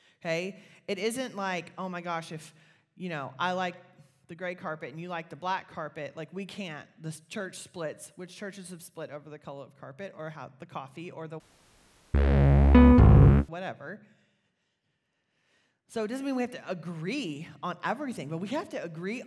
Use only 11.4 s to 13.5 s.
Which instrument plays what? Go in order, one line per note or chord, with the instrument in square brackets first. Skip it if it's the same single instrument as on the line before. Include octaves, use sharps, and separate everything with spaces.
[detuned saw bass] C#2
[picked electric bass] B3
[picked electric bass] G#1 [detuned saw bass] C#2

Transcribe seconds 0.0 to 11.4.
Okay? It isn't like, oh my gosh, if, you know, I like the gray carpet and you like the black carpet, like we can't. The church splits. Which churches have split over the color of carpet or how the coffee or the